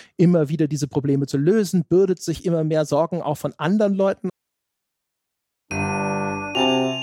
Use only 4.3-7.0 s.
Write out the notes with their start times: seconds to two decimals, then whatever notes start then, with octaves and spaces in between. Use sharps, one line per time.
5.71 G1 G2 D4 D#7
6.55 C3 F#4 G#5 A5 F7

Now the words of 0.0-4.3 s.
immer wieder diese Probleme zu lösen, bürdet sich immer mehr Sorgen auch von anderen Leuten